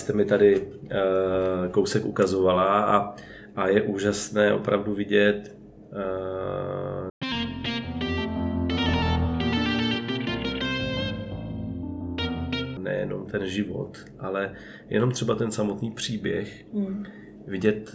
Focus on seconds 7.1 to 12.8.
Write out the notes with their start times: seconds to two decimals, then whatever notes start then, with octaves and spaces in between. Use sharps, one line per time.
7.23 C4
7.31 F1 A#3
7.48 C3
7.66 C3 A#3
7.83 E2
8.01 F2 G4
8.18 A3
8.36 F2
8.53 F2
8.70 E2 A4
8.78 A#4
8.86 E1 A4
8.93 A#4
9.02 E2 A4
9.22 E2
9.40 A#2 G4
9.53 D4 A4
9.66 G4
9.74 A#2 A4
9.91 A#2 G4
10.09 C3 G4
10.27 C2 F4
10.45 C3 A#4
10.61 C3 C5
10.79 A1
10.96 G2
11.14 G2
11.31 A1
11.49 F2
11.66 F2
11.83 D4
12.00 F2
12.19 E2 A#4
12.36 C3
12.53 C3 A#4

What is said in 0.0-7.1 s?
jste mi tady uh, kousek ukazovala a, a je úžasné opravdu vidět, Eh,